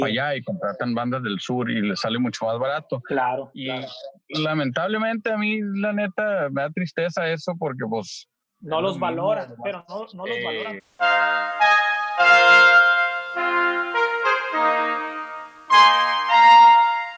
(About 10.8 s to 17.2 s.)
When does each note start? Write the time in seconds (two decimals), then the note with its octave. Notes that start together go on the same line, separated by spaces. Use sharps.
11.01 G#3 D#4 C5 F5
11.60 D#5 G#5
12.19 A#3 F4 C5 F5
13.36 G#3 C4 F4
13.95 A#4
14.24 G#4 C5
14.54 A#3 D#4
15.71 A#3 D#4 G#5 C6
16.30 F5 A#5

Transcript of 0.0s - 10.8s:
para allá y contratan bandas del sur y les sale mucho más barato. Claro. Y claro. lamentablemente a mí, la neta, me da tristeza eso porque pues No los valoran, pero no, no los valoran eh.